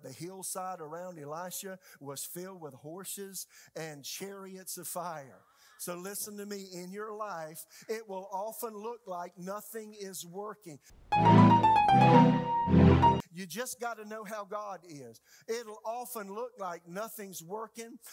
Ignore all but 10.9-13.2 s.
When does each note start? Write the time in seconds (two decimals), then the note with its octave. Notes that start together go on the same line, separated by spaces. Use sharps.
11.12 A2 E3 G3 B3 G#5
11.25 A#5
11.38 B5
11.50 A#5
11.63 A5
11.76 G#5
11.88 C3 E3 G3 B3 G5
12.01 G#5
12.14 A#5
12.64 F2 C3 E3 G3
13.02 A#5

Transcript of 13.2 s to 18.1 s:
You just got to know how God is. It'll often look like nothing's working.